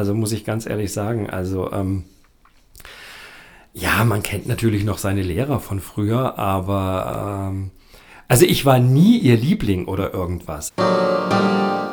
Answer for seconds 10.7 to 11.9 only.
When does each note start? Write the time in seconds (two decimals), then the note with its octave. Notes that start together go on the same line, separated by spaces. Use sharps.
10.78 D3 F3 F#3 A#3 D#4 G4
11.31 D3 F3 G3 A#3 D#4 G4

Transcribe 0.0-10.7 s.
Also muss ich ganz ehrlich sagen, also ähm, ja, man kennt natürlich noch seine Lehrer von früher, aber ähm, also ich war nie ihr Liebling oder irgendwas.